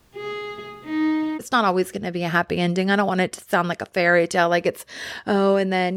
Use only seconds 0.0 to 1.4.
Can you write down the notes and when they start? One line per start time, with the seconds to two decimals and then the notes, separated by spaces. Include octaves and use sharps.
0.15 G#4
0.85 D#4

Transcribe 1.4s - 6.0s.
it's not always going to be a happy ending. I don't want it to sound like a fairy tale, like it's, oh, and then,